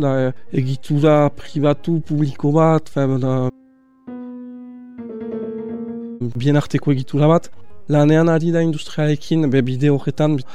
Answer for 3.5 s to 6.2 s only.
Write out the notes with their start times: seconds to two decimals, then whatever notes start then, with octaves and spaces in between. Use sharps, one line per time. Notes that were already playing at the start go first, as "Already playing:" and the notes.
Already playing: C4
4.07 B3
4.98 A#3
5.09 A3
5.20 A#3
5.31 A3
5.42 A3
5.58 A#3
5.69 A#3
5.73 A3
5.88 A#3